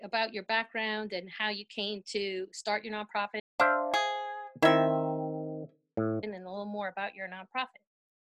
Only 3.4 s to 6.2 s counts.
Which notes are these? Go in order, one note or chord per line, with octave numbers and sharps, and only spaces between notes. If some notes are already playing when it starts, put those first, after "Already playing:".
D4 C5 E5 F5
G#4
D#3 C4 E4 E5
A2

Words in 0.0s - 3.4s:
about your background and how you came to start your nonprofit